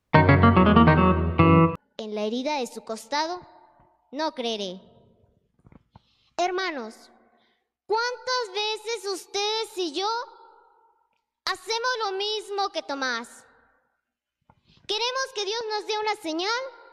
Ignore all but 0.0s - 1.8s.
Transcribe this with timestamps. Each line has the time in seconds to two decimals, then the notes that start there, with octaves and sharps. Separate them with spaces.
0.14 F#2 D#3 D#4
0.29 C#3 C#4
0.43 A#3
0.56 E2 F#3
0.66 G#3
0.76 A#3
0.87 D#3 D#4
0.98 F#3
1.39 F#2 E3